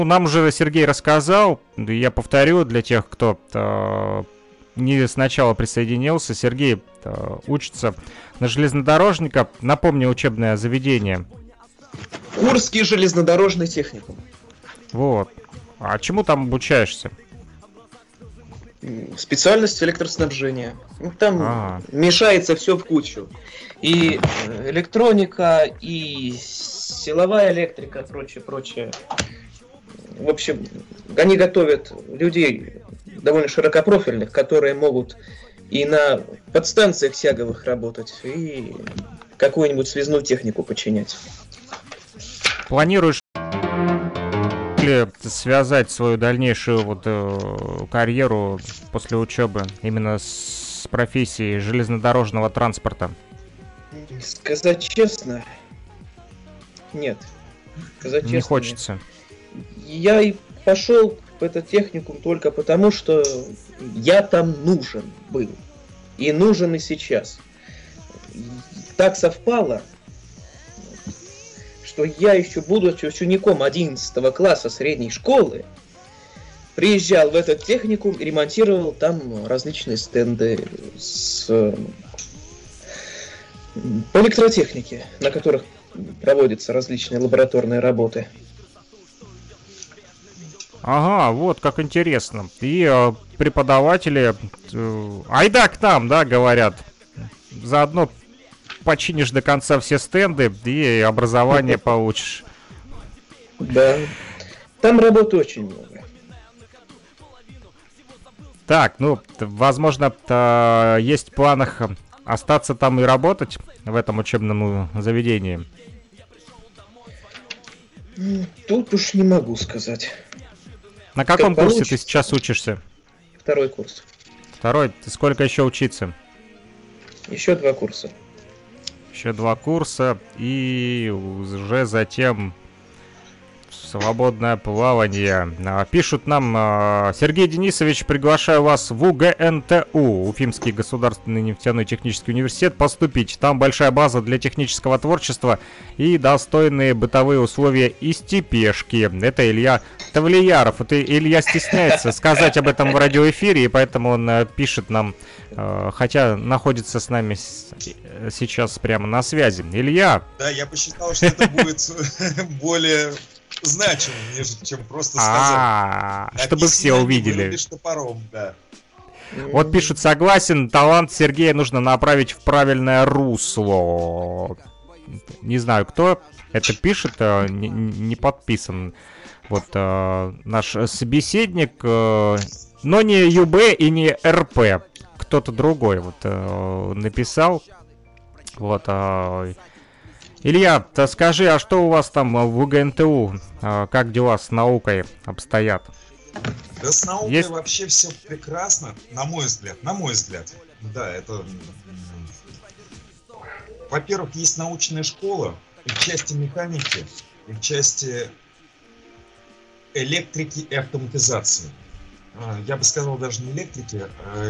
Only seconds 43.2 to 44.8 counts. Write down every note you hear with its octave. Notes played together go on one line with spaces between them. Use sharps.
E2
G2
F2 F3
E2
F2
G#2
E2
F2